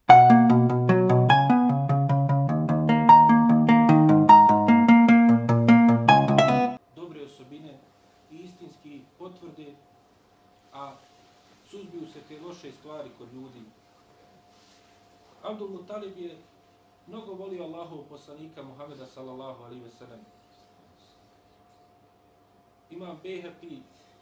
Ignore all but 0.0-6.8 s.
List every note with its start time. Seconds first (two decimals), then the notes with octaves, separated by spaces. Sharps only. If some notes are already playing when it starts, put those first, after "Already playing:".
0.09 B2 F#5
0.30 A#3
0.49 B2
0.70 B2
0.89 F#3
1.09 B2
1.29 C#3 G#5
1.50 B3
1.69 C#3
1.89 C#3
2.09 C#3
2.29 C#3
2.49 D#2
2.69 D#2
2.89 A#3
3.09 D#2 A#5
3.29 A#3
3.49 D#2
3.69 A#3
3.89 D#3
4.09 G#2
4.29 G#2 A#5
4.49 G#2
4.68 A#3
4.88 A#3
5.08 A#3
5.29 A#2
5.49 A#2
5.68 A#3
5.88 A#2
6.08 C#2 G#5
6.28 C#2
6.38 E5
6.48 B3